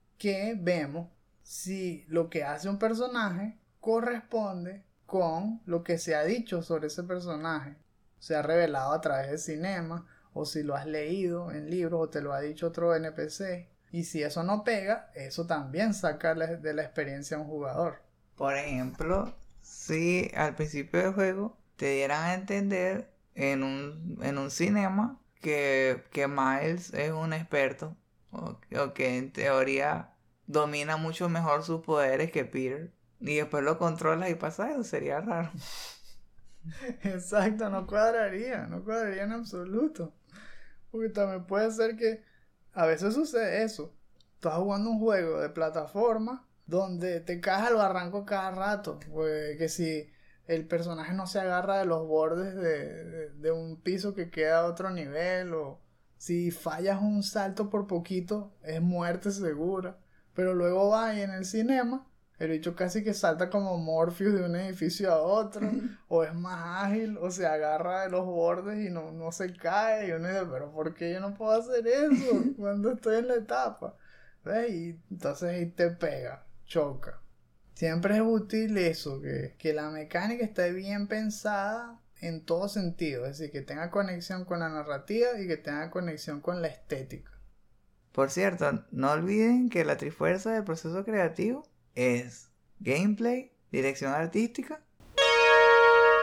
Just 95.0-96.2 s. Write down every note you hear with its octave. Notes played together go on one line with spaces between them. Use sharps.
A#4 C#5 D#5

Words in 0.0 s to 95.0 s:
que vemos si lo que hace un personaje corresponde con lo que se ha dicho sobre ese personaje. Se ha revelado a través del cinema, o si lo has leído en libros, o te lo ha dicho otro NPC. Y si eso no pega, eso también saca de la experiencia a un jugador. Por ejemplo, si al principio del juego te dieran a entender en un, en un cinema que, que Miles es un experto, o, o que en teoría domina mucho mejor sus poderes que Peter y después lo controlas y pasa eso, sería raro. Exacto, no cuadraría, no cuadraría en absoluto. Porque también puede ser que a veces sucede eso. Estás jugando un juego de plataforma donde te caes al barranco cada rato. Pues que si el personaje no se agarra de los bordes de, de un piso que queda a otro nivel o si fallas un salto por poquito es muerte segura. Pero luego va y en el cinema el bicho casi que salta como Morpheus de un edificio a otro, o es más ágil, o se agarra de los bordes y no, no se cae. Y uno dice, pero ¿por qué yo no puedo hacer eso cuando estoy en la etapa? ¿Ves? Y entonces ahí te pega, choca. Siempre es útil eso, que, que la mecánica esté bien pensada en todo sentido, es decir, que tenga conexión con la narrativa y que tenga conexión con la estética. Por cierto, no olviden que la trifuerza del proceso creativo es gameplay, dirección artística